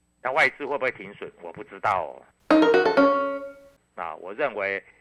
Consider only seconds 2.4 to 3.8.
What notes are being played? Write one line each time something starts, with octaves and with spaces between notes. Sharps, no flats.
D#4
A#4
F#4
A4
C#4